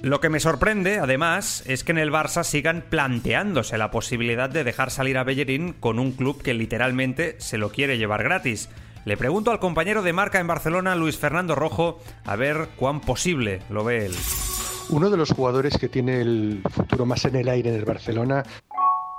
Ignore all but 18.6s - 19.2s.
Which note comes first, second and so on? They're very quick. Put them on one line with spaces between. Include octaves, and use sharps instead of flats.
G#5 F#5 C#6 A5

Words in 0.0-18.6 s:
Lo que me sorprende, además, es que en el Barça sigan planteándose la posibilidad de dejar salir a Bellerín con un club que literalmente se lo quiere llevar gratis. Le pregunto al compañero de marca en Barcelona, Luis Fernando Rojo, a ver cuán posible lo ve él. Uno de los jugadores que tiene el futuro más en el aire en el Barcelona